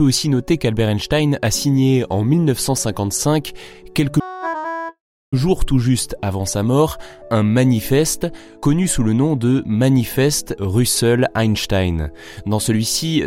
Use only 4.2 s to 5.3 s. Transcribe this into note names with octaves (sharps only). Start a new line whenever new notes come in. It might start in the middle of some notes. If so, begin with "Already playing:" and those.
Already playing: F#4
E4
D#4
E4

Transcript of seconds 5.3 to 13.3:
jours tout juste avant sa mort, un manifeste connu sous le nom de Manifeste Russell-Einstein. Dans celui-ci